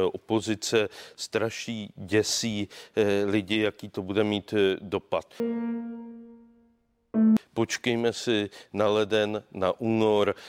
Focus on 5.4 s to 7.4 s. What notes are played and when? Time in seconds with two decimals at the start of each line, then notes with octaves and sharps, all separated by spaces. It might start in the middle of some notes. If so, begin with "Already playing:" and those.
Already playing: A#3
7.14 A3